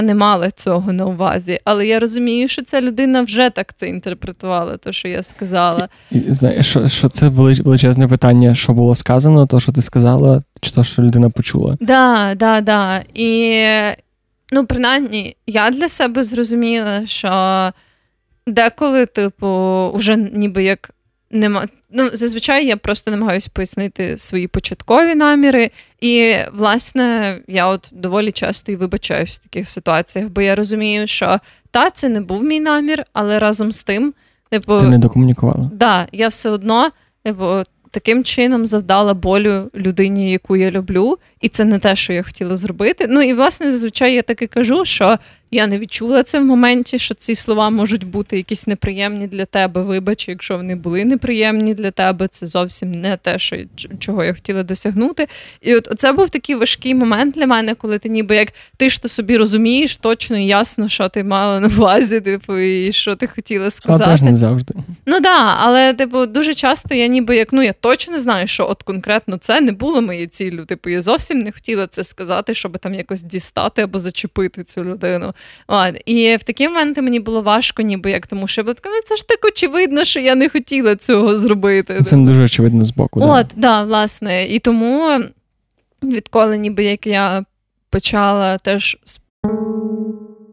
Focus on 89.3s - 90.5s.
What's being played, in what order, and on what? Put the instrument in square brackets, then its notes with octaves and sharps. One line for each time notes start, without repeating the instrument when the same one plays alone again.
[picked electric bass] G#3 A3